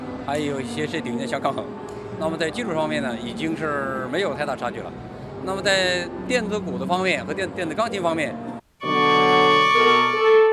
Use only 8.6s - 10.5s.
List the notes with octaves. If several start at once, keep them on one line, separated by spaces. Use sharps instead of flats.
B2 D3 F#3 D5 C#6
B2 A4 A#4
A4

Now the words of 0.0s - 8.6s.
还有一些是顶尖相抗衡。那么在技术方面呢，已经是没有太大差距了。那么在电子鼓的方面和电电子钢琴方面，